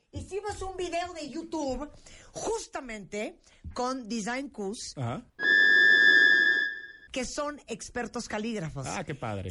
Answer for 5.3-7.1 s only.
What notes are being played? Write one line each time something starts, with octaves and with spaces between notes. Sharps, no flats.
G#6 A6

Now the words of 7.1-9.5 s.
que son expertos calígrafos. Ah, qué padre.